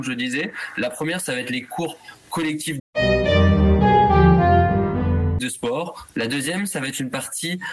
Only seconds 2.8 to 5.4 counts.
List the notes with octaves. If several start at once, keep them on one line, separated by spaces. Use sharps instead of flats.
B1 B2 G3 D#5
F2 D#3 G3 D5
D#2 D#3 G3
B1 B2 G3 G#4
D#2 D3 F3 G4
F2 C3 G3 F4
G#1 G2 D#3 G3
G1 F2 D3 B3